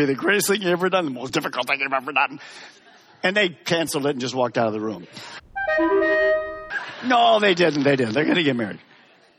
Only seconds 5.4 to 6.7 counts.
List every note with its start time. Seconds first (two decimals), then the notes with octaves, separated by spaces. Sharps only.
5.57 G5
5.68 D#5
5.79 E4
5.90 G4
6.01 D#5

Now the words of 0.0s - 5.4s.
be the greatest thing you've ever done, the most difficult thing you've ever done. And they canceled it and just walked out of the room.